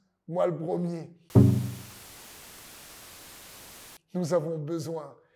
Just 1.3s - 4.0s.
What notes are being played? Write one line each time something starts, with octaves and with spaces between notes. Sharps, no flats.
G2 B2 F#3 G#3 C#4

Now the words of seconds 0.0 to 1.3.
moi le premier,